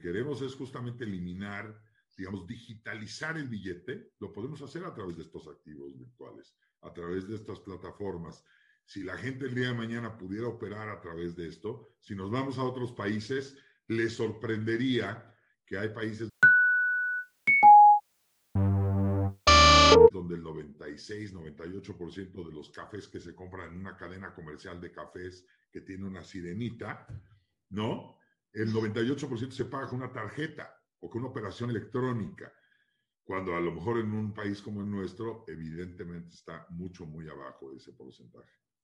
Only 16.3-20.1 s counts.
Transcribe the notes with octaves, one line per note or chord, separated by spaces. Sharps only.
F#6
C#7
G#5
G2
D#2 C#4 D5
E2 A4 A#4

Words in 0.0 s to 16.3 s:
queremos es justamente eliminar, digamos, digitalizar el billete, lo podemos hacer a través de estos activos virtuales, a través de estas plataformas. Si la gente el día de mañana pudiera operar a través de esto, si nos vamos a otros países, les sorprendería que hay países